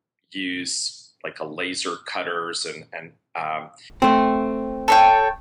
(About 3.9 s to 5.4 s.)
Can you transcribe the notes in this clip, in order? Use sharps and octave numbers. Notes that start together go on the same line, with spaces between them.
A3 C4
A4 C#5 G5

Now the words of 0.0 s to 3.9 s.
use like a laser cutters and, and um,